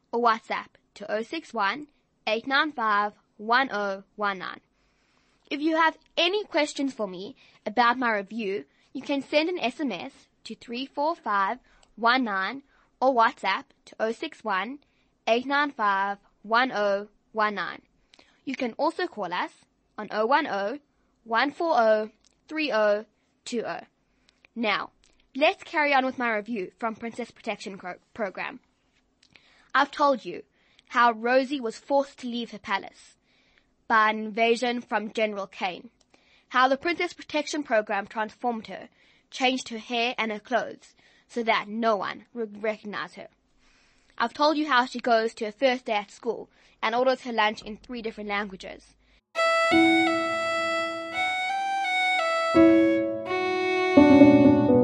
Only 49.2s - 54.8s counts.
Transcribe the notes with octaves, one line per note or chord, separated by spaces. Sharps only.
E5
E4 F#5
E5
F#5
G5
F#5
E5
E4 C#5
F#4
D4
C#4
D4
D4
B3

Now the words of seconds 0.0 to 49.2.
or WhatsApp to 061 895 1019. If you have any questions for me about my review, you can send an SMS to 34519 or WhatsApp to 061 895 1019. You can also call us on 010 140 3020. Now, let's carry on with my review from Princess Protection Pro- Program. I've told you how Rosie was forced to leave her palace by an invasion from General Kane. How the Princess Protection Program transformed her, changed her hair and her clothes, so that no one would recognize her. I've told you how she goes to her first day at school and orders her lunch in three different languages,